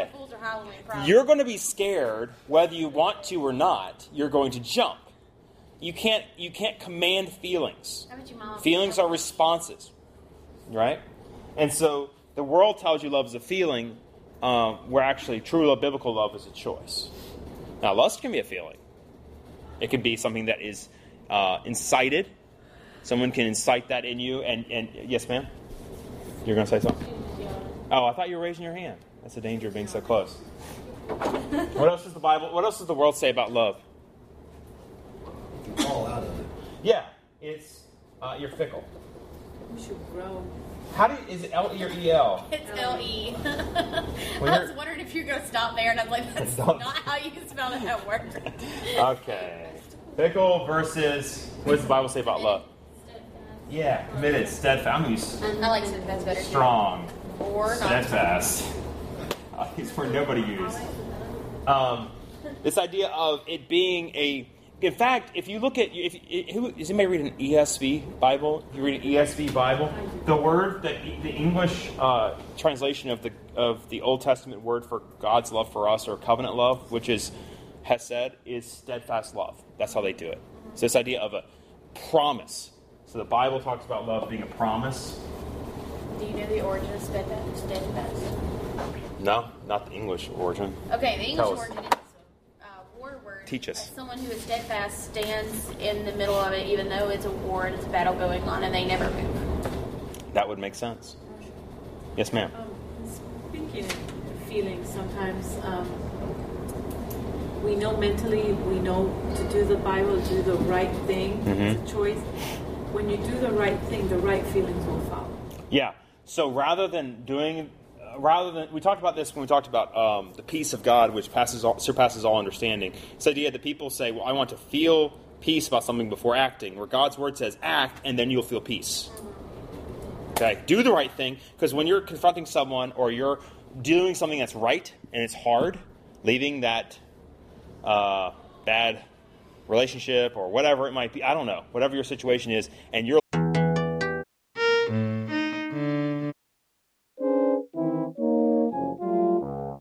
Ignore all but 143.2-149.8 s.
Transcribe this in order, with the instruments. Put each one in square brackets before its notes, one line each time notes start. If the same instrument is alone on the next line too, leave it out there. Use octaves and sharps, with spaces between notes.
[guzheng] E2
E3
D5
G4
[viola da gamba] A#4
A2
D#4
D3
[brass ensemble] C#4 D4 G#4 B4 C5 D5
D#3 E3 C4 E4
A#3 D#4 C#5
F#1 F3 C#4 G#5
F#3 G3 A3 F4
C#2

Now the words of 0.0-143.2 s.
April Fools or Halloween, probably. you're going to be scared whether you want to or not. You're going to jump. You can't. You can't command feelings. How about your mom? Feelings are responses, right? And so the world tells you love is a feeling, um, where actually true love, biblical love, is a choice. Now, lust can be a feeling. It can be something that is uh, incited. Someone can incite that in you, and, and yes, ma'am. You're going to say something. Oh, I thought you were raising your hand. That's the danger of being so close. what else does the Bible? What else does the world say about love? You fall out of it. Yeah, it's uh, you're fickle. We should grow. How do you, is it L E or E L? It's L E. When I was wondering if you were going to stop there, and I'm like, that's Don't. how you spell it that word. Okay, Pickle versus what does the Bible say about love? Yeah, committed, steadfast. I'm gonna use I like steadfast better. too. strong, Or steadfast. These were nobody used. Um, this idea of it being a. In fact, if you look at if who does anybody read an ESV Bible? If you read an ESV Bible, the word that the English uh, translation of the of the Old Testament word for God's love for us or covenant love, which is hesed, is steadfast love. That's how they do it. So this idea of a promise. So the Bible talks about love being a promise. Do you know the origin of steadfast? steadfast? No, not the English origin. Okay, the English origin is a uh, war word. Teach us. Uh, Someone who is steadfast stands in the middle of it, even though it's a war and it's a battle going on, and they never move. That would make sense. Yes, ma'am. Um, speaking of feelings, sometimes um, we know mentally we know to do the Bible, do the right thing. Mhm. It's a choice. When you do the right thing, the right feelings will follow. Yeah. So rather than doing, rather than we talked about this when we talked about um, the peace of God, which passes all, surpasses all understanding. This idea that people say, "Well, I want to feel peace about something before acting," where God's word says, "Act, and then you'll feel peace." Okay, do the right thing because when you're confronting someone or you're doing something that's right and it's hard, leaving that uh, bad relationship or whatever it might be, I don't know, whatever your situation is, and you're